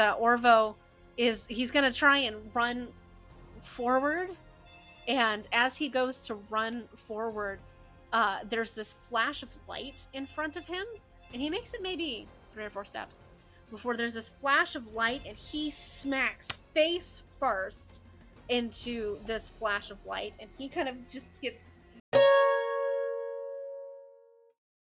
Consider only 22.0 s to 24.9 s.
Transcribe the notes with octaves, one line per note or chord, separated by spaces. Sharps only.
A#4 C#5